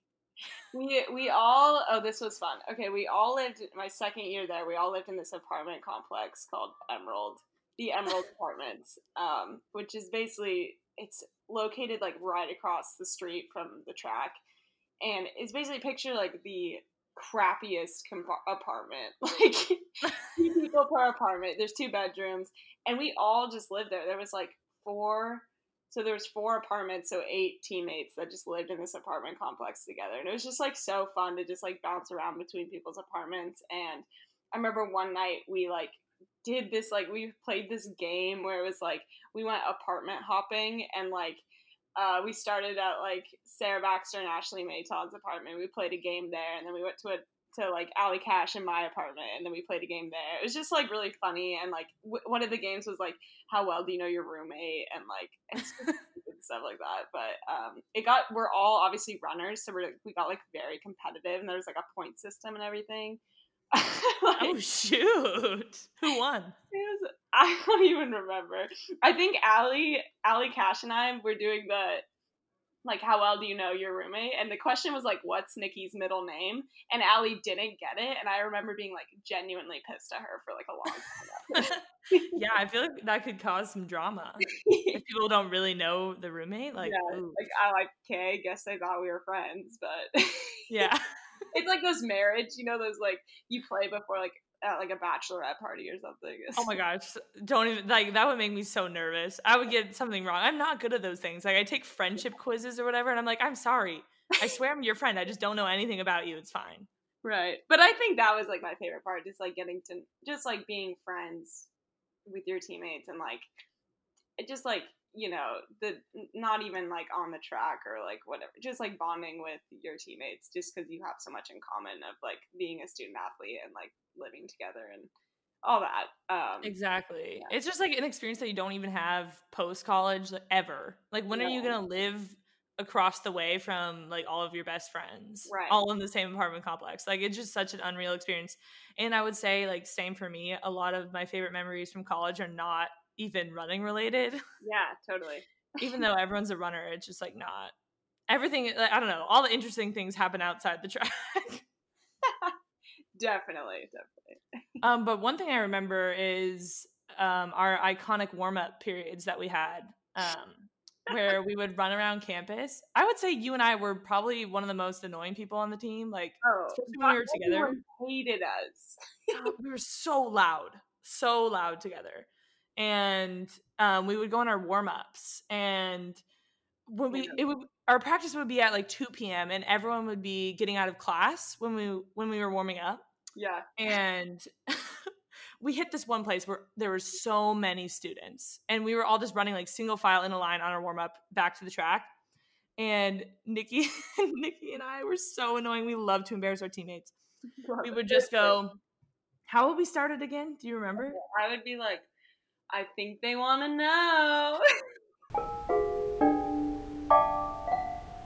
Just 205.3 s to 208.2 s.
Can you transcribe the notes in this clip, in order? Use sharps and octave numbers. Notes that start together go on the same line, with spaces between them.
A#4 G#5
F#4 G#4 B4 F5
D4 A4 D5 G5
D5 E5 F5 G5 A5 D6
F5 F#5